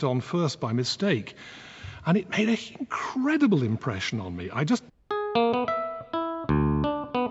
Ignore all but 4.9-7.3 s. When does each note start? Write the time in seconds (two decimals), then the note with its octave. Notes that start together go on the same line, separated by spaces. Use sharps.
5.11 G#4
5.35 A#3
5.54 B3
5.68 E5
6.14 E4
6.49 D2
6.84 D4
7.15 B3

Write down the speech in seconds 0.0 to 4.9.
on first by mistake. And it made an incredible impression on me. I just